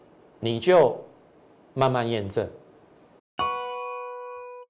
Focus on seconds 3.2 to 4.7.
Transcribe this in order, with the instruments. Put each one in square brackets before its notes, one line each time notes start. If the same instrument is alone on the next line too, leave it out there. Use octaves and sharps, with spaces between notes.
[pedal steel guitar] B4 F#5 [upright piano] C#6